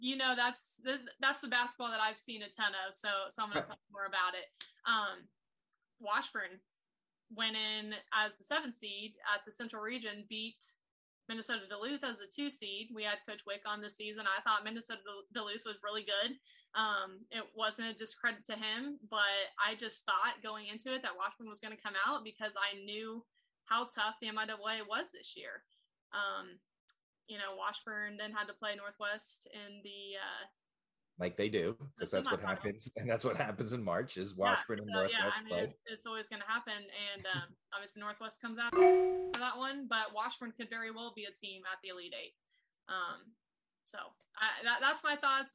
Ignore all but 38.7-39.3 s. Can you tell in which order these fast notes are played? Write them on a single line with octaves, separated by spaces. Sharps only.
F4 F#4 F5 F#5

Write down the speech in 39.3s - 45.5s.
of that one but washburn could very well be a team at the elite eight. Um, so I, that, that's my thoughts.